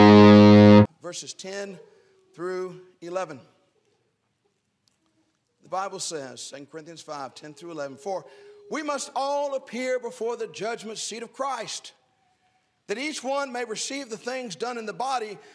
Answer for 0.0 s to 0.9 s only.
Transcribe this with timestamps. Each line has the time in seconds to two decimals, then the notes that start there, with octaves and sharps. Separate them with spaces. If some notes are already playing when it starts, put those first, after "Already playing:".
Already playing: G#2